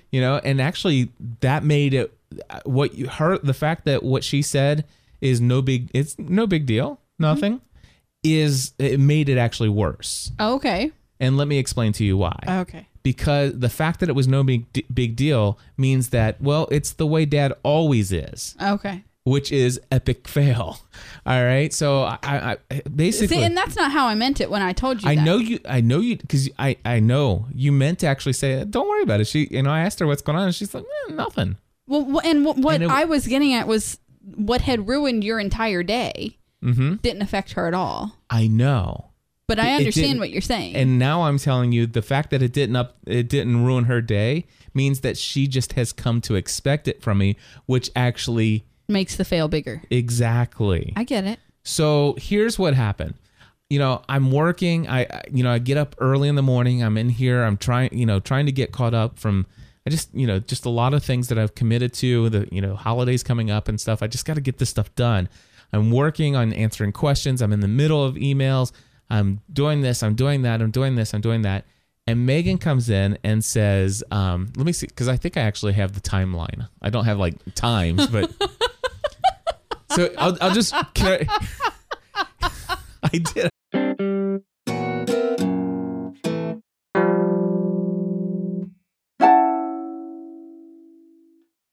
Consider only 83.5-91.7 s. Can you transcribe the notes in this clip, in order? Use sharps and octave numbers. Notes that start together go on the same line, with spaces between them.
G3 C4 D4
G3
E2 A#2 F#4 C#5 F#5
B3 C4 A#4 E5
F#2 A#2
A2 C3 E3 A3
F3 G3
C#4 E4 F#5 A5